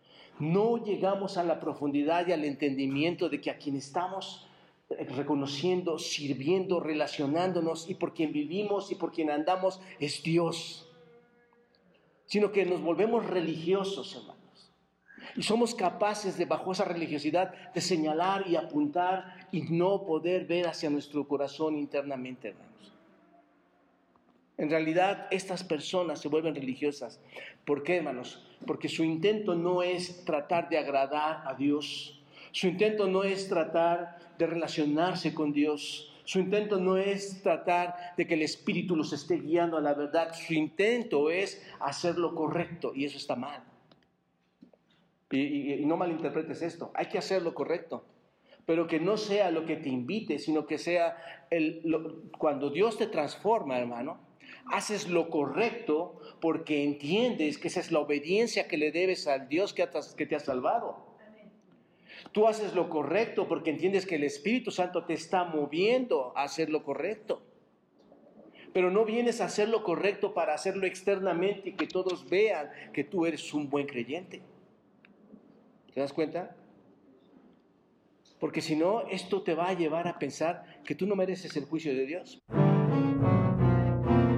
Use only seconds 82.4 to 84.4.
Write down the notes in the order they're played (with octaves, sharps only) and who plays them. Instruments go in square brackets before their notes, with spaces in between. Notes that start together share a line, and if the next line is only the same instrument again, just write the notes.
[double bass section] A2 D3 E3 G3
A#2 C#4
A1 A2 C3 F#3 G3
B1 F#2 F3
F2 B2 E3 F3 A#3 C4